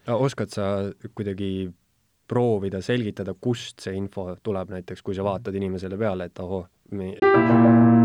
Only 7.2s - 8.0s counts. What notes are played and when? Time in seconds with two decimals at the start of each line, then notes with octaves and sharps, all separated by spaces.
7.22 G4
7.34 A#2 E4
7.50 A#2
7.65 A#2
7.81 A#2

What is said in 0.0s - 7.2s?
oskad sa kuidagi proovida selgitada, kust see info tuleb näiteks, kui sa vaatad inimesele peale, et ahoh,